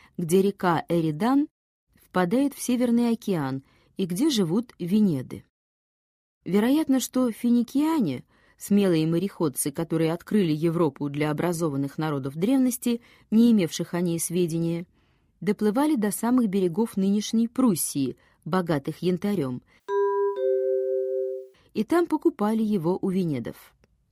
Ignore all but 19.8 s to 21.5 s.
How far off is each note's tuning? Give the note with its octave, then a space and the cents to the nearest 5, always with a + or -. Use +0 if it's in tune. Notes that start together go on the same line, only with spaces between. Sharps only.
G4 +40 B5 +0
G4 -20 C5 +0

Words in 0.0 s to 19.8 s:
где река Эридан впадает в Северный океан и где живут Венеды. Вероятно, что финикиане, смелые мореходцы, которые открыли Европу для образованных народов древности, не имевших о ней сведения, доплывали до самых берегов нынешней Пруссии, богатых янтарем,